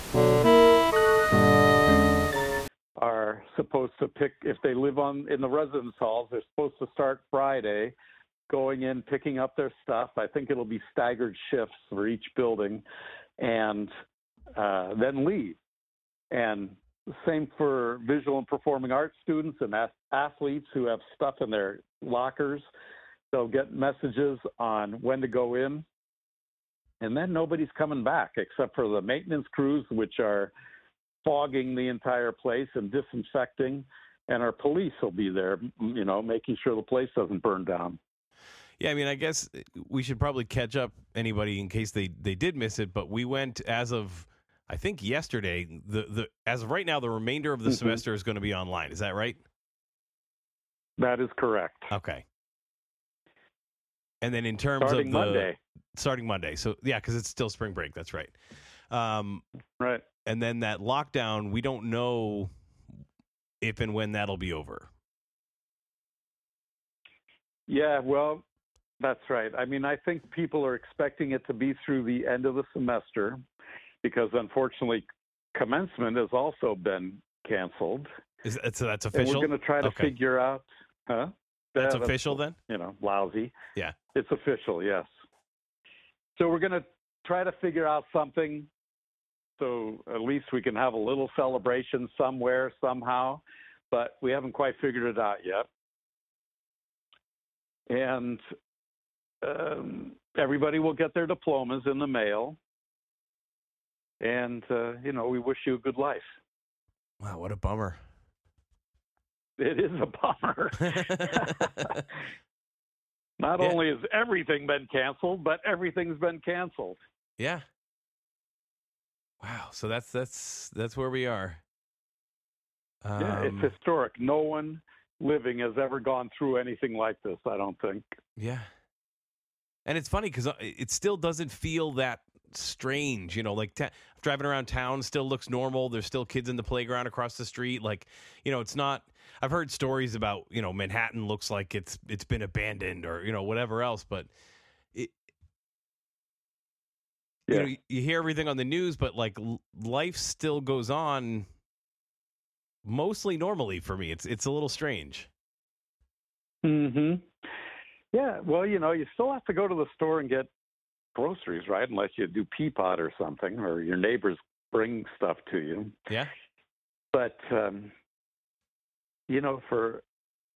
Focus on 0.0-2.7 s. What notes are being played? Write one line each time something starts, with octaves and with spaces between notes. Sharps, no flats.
B2 D3 F#3
A#3 E4 A#4
A4 D#5 C#6 F#6
G2 A#2 D3 G3
E2 G#3 C#4
C#3 A#5 A6